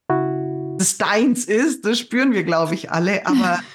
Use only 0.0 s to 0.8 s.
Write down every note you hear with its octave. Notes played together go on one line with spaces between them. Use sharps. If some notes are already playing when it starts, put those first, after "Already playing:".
C#3 E4 F#4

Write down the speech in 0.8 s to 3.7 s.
es deins ist, das spüren wir, glaube ich, alle. Aber